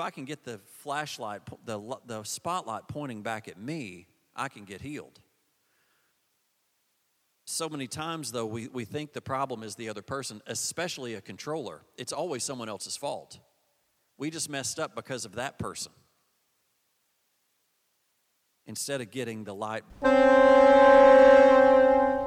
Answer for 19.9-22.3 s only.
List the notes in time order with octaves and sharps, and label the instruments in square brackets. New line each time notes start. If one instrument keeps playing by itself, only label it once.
[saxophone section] C4 C5 [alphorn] C#4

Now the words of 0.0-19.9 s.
I can get the flashlight the the spotlight pointing back at me, I can get healed. So many times though we, we think the problem is the other person, especially a controller. It's always someone else's fault. We just messed up because of that person. Instead of getting the light